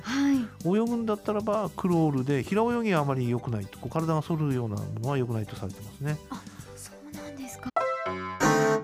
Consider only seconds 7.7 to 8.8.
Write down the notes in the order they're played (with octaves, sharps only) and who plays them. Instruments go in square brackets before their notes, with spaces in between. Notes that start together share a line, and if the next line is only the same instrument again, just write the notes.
[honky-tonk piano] C5 E5
F#2
[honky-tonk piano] D3 D#3 [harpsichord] A3 C4 D#4